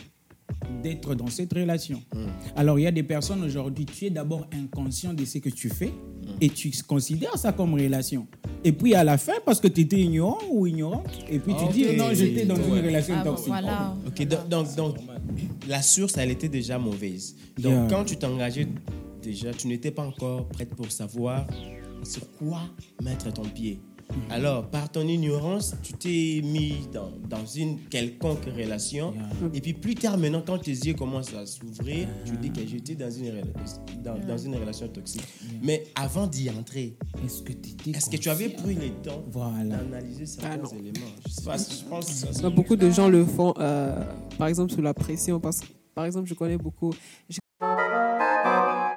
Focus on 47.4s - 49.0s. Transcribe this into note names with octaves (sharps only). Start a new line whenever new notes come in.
F#3 A4
A#4 D#5 B5
A#3
D#4 C5 G#5 A5
F#3 B3 C5 D6
G#5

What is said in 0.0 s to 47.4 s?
d'être dans cette relation. Alors, il y a des personnes aujourd'hui, tu es d'abord inconscient de ce que tu fais et tu considères ça comme relation. Et puis à la fin, parce que tu étais ignorant ou ignorante, et puis tu dis Ok. non, j'étais dans une Ouais. relation Ah toxique. voilà. Ok, donc, donc, donc, la source, elle était déjà mauvaise. Donc, Yeah. quand tu t'engageais déjà, tu n'étais pas encore prête pour savoir sur quoi mettre ton pied? Alors, par ton ignorance, tu t'es mis dans, dans une quelconque relation. Et puis, plus tard, maintenant, quand tes yeux commencent à s'ouvrir, tu dis que j'étais dans une, dans, dans une relation toxique. Mais avant d'y entrer, Est-ce que tu étais est-ce que tu avais pris le temps Voilà. d'analyser certains Ah éléments? Je sais pas, je pense que ça, beaucoup de gens le font, euh, par exemple, sous la pression. Parce que, par exemple, je connais beaucoup, j'ai